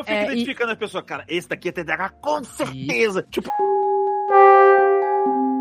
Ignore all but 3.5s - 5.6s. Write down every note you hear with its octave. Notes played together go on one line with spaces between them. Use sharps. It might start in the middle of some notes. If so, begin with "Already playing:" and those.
Already playing: G#5
G4
G#5
G#5
G4 C5
F5
G4
G#5
C4